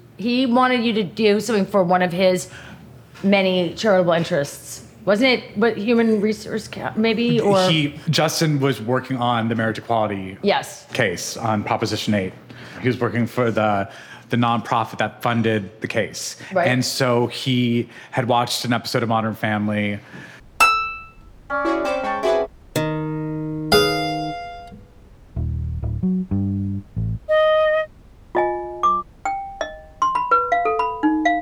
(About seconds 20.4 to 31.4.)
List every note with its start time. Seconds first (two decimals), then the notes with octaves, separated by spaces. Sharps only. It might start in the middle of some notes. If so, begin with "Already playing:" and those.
20.60 E6
21.50 C#4 D5
21.65 E4 F#4 G#4 C#5
21.85 C4 B4 C5 D6
22.03 G#3 G5 A5 C#6
22.23 C4 E4 F#4 G#4 B4 G#5 D6
22.76 D#3
23.72 G#4 B4 C#5 F5
25.36 D#1
25.83 D1
26.03 F#3
26.31 G2
26.97 A1
27.29 D#5
28.35 F4 D#5 G#5
28.83 D6
29.25 G5
29.61 D#5
30.02 C6
30.15 B5
30.31 B4
30.52 F5
30.65 A4
30.79 B5
31.03 D#4
31.25 F5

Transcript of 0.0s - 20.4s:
He wanted you to do something for one of his many charitable interests. Wasn't it what human resource ca- maybe or he Justin was working on the marriage equality Yes. case on Proposition 8. He was working for the the nonprofit that funded the case. Right. And so he had watched an episode of Modern Family